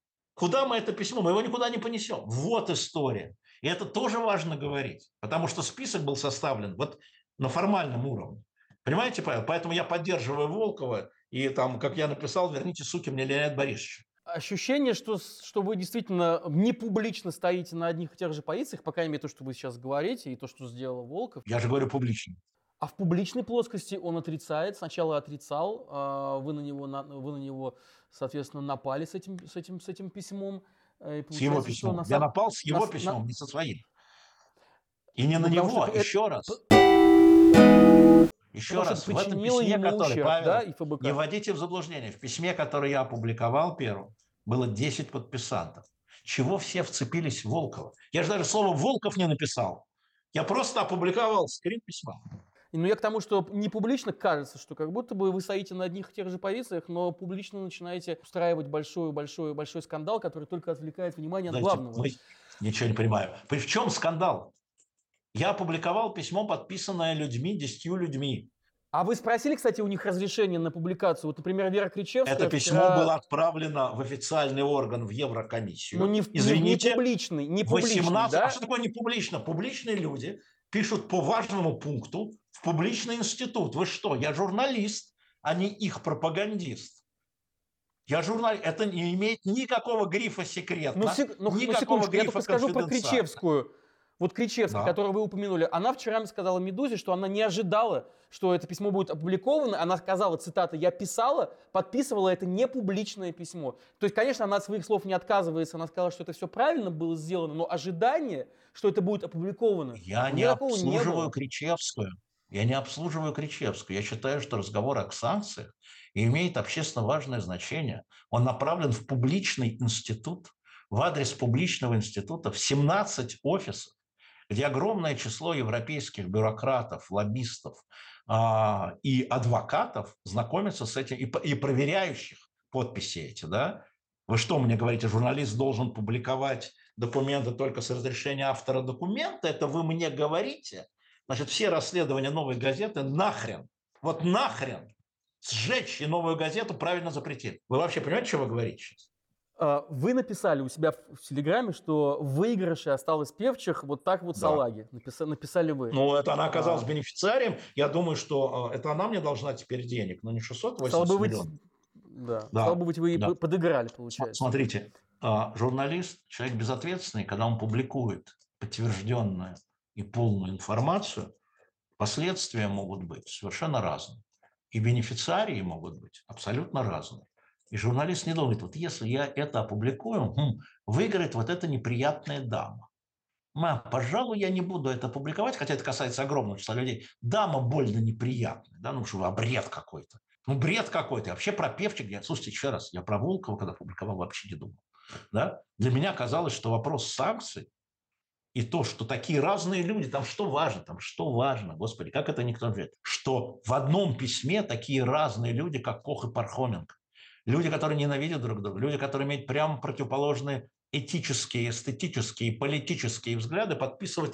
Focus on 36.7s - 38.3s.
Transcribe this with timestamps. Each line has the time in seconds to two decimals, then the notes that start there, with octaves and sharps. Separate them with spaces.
36.71 E4 G4 F#5
37.54 E3 G#3 B3 D#4